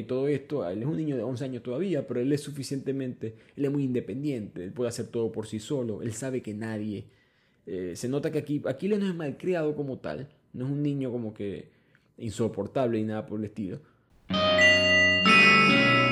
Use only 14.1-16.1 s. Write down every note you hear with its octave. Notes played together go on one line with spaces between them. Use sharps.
F#2 D#5
B6 F7
D3 G3 A3 E6 C#7 D#7
B1 C#4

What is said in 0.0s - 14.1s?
y todo esto, él es un niño de 11 años todavía, pero él es suficientemente, él es muy independiente, él puede hacer todo por sí solo, él sabe que nadie, eh, se nota que aquí, Aquiles no es malcriado como tal, no es un niño como que insoportable y nada por el estilo,